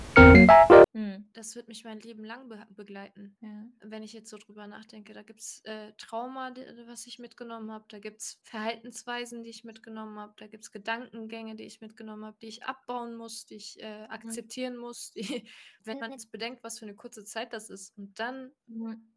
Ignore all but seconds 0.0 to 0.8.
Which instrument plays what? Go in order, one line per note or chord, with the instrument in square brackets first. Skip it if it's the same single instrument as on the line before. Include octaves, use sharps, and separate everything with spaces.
[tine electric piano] G1 E2 C4 A#4 F6 C#7
F#3 A#3 C7
E5 G#5 A#5
F4 G4 A#4 D5 D#5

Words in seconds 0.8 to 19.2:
Mhm. Das wird mich mein Leben lang be begleiten. Ja. Wenn ich jetzt so drüber nachdenke, da gibt es äh, Trauma, die, was ich mitgenommen habe, da gibt es Verhaltensweisen, die ich mitgenommen habe, da gibt es Gedankengänge, die ich mitgenommen habe, die ich abbauen muss, die ich äh, akzeptieren mhm. muss. Die, wenn man jetzt bedenkt, was für eine kurze Zeit das ist und dann mhm.